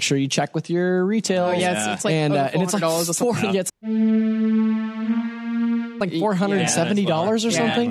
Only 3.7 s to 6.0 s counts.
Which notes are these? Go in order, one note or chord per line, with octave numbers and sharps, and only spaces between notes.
A3
A#3